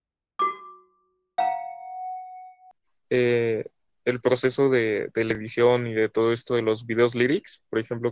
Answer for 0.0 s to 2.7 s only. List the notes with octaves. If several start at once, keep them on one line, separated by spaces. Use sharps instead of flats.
F#4 D6
F5 F#5 A#5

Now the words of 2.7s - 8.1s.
eh, el proceso de, la edición y de todo esto de los videos lyrics, por ejemplo,